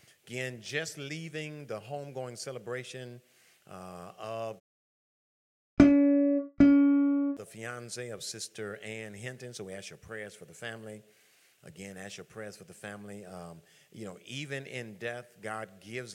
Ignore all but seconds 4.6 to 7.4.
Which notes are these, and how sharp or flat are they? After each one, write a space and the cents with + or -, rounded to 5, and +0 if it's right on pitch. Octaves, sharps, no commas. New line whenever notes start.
C#4 +40
C#4 +30